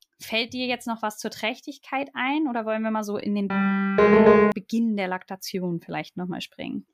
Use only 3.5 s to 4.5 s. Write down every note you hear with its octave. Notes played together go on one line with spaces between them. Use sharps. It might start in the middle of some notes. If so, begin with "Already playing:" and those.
Already playing: G3
G#3
A3
G#3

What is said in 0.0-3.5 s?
Fällt dir jetzt noch was zur Trächtigkeit ein oder wollen wir mal so in den